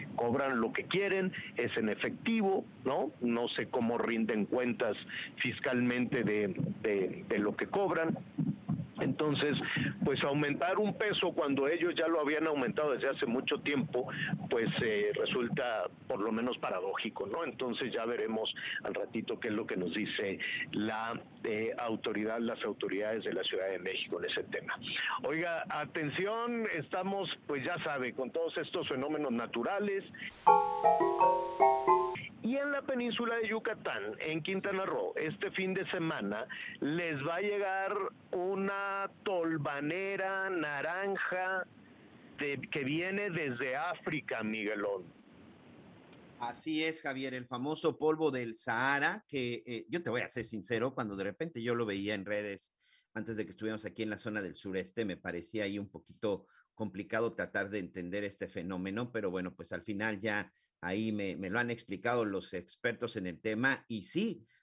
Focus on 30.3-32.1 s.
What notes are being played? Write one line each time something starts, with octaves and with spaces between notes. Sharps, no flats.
G#4 B4 G#5 A5 C#6
A#4 E5 F5 G#5
F4 G4
C5 C#5 A#5 C#6
G4 E5 G5 A#5
F#4 A5 C6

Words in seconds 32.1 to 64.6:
y en la península de Yucatán, en Quintana Roo, este fin de semana les va a llegar una tolvanera naranja que viene desde África, Miguelón. Así es, Javier, el famoso polvo del Sahara, que eh, yo te voy a ser sincero, cuando de repente yo lo veía en redes antes de que estuviéramos aquí en la zona del sureste, me parecía ahí un poquito complicado tratar de entender este fenómeno, pero bueno, pues al final ya ahí me, me lo han explicado los expertos en el tema y sí,